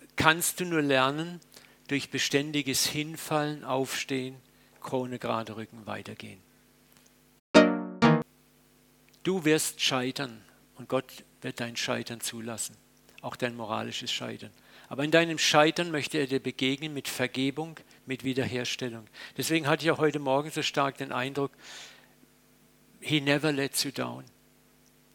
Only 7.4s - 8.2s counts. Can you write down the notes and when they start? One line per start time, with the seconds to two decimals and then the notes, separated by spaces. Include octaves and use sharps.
7.54 F#3 A#3 D4 A#4 D#5
8.02 D#3 E3 A#3